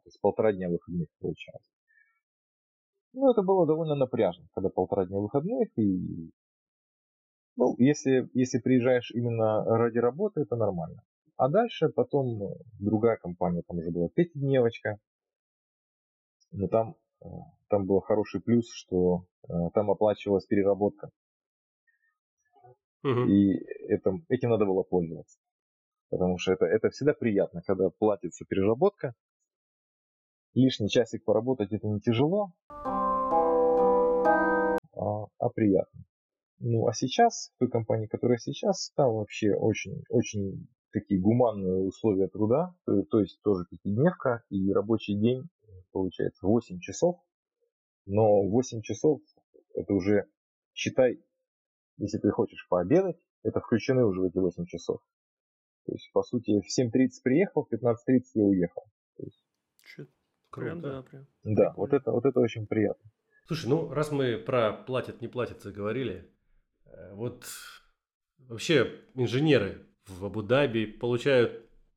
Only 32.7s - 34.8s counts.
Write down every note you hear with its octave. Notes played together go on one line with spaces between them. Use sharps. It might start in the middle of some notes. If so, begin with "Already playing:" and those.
Already playing: D4
G3 C4
E3
G3 B3
E3 D#4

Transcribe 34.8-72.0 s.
а, а приятно. Ну а сейчас, в той компании, которая сейчас, там вообще очень, очень такие гуманные условия труда, то, то есть тоже пятидневка и рабочий день получается 8 часов, но 8 часов это уже, считай, если ты хочешь пообедать, это включены уже в эти 8 часов. То есть, по сути, в 7.30 приехал, в 15.30 я уехал. То есть... Прям, да, прям. Да, вот это, вот это очень приятно. Слушай, ну раз мы про платят, не платят заговорили, э, вот вообще инженеры в Абу-Даби получают